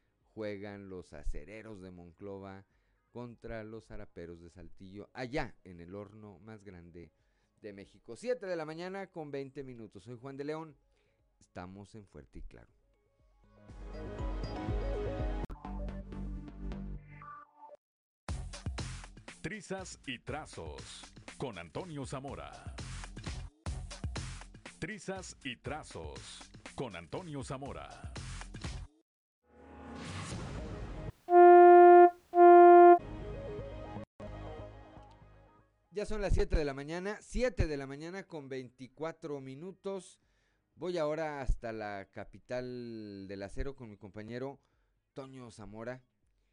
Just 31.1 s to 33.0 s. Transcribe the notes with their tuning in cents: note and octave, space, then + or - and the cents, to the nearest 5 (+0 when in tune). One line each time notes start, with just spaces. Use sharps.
F4 +15
F4 +5